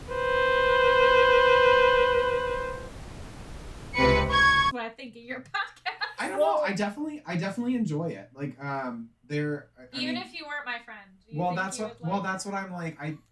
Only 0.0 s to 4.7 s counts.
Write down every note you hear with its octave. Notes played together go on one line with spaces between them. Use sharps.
B4 C5
C#2 C3 B4 C#7
C#6 G#6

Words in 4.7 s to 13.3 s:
what I think of your podcast. I don't know. I definitely, I definitely enjoy it. Like, um, there. I- I Even mean, if you weren't my friend. well, that's what. Well, that's what I'm like. I,